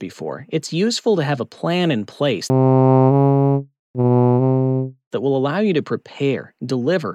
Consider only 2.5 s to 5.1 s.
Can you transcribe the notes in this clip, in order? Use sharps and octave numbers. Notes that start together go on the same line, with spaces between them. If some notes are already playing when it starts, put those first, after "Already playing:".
Already playing: C3
C#3
B2
C3